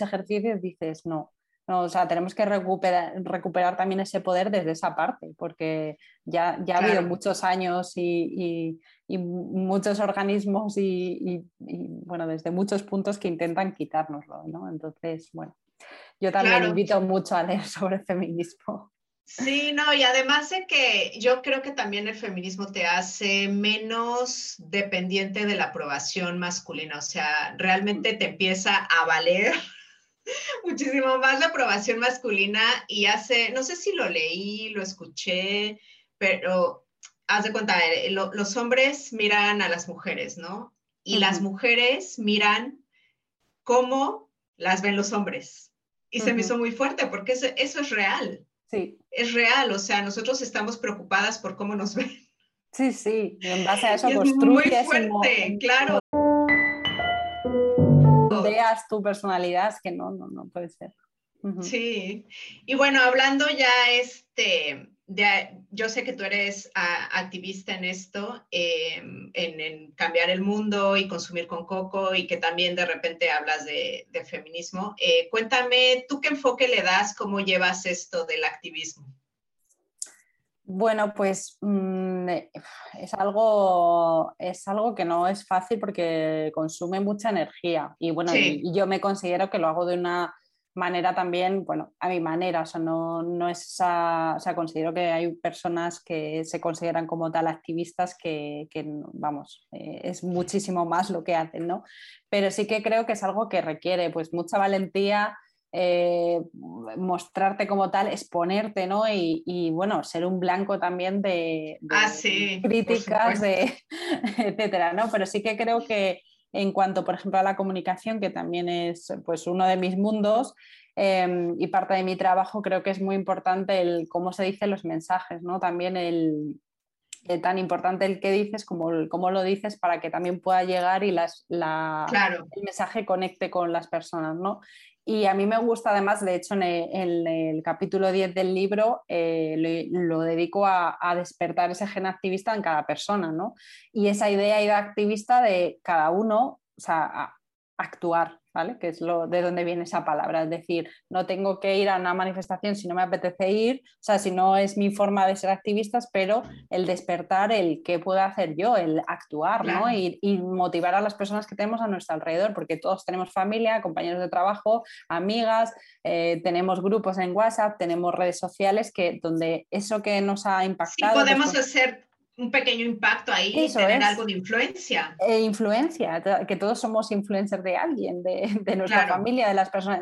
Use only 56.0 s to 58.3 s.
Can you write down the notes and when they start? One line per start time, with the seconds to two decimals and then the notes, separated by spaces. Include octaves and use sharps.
56.13 D4
56.49 B6
56.85 F#7
56.99 F5
57.45 B3
57.78 G1
58.04 A4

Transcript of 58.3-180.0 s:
moldeas tu personalidad, que no, no, no puede ser. Sí, y bueno, hablando ya este, de, yo sé que tú eres activista en esto, em, en, cambiar el mundo y consumir con coco y que también de repente hablas de, feminismo. Eh, cuéntame, ¿tú qué enfoque le das? ¿Cómo llevas esto del activismo? Bueno, pues mm, es, algo, es algo que no es fácil porque consume mucha energía y bueno, y yo me considero que lo hago de una manera también, bueno, a mi manera, o sea, no, no es esa, o sea, considero que hay personas que se consideran como tal activistas que, vamos, eh, es muchísimo más lo que hacen, ¿no? Pero sí que creo que es algo que requiere pues mucha valentía, eh, mostrarte como tal, exponerte, ¿no? Y, bueno, ser un blanco también de, ah, críticas, de, etcétera, ¿no? Pero sí que creo que en cuanto, por ejemplo, a la comunicación, que también es pues, uno de mis mundos, em, y parte de mi trabajo creo que es muy importante el cómo se dicen los mensajes, ¿no? También el, eh, tan importante el que dices como el cómo lo dices para que también pueda llegar y las, la, el mensaje conecte con las personas, ¿no? Y a mí me gusta además, de hecho, en el, capítulo 10 del libro eh, lo, dedico a, despertar ese gen activista en cada persona, ¿no? Y esa idea de activista de cada uno, o sea, actuar, ¿vale? Que es lo de donde viene esa palabra, es decir, no tengo que ir a una manifestación si no me apetece ir, o sea, si no es mi forma de ser activista, pero el despertar, el qué puedo hacer yo, el actuar, ¿no? Y, motivar a las personas que tenemos a nuestro alrededor, porque todos tenemos familia, compañeros de trabajo, amigas, eh, tenemos grupos en WhatsApp, tenemos redes sociales que donde eso que nos ha impactado. Sí, podemos hacer un pequeño impacto ahí y tener algo de influencia. E influencia, que todos somos influencers de alguien, de, nuestra familia, de las personas.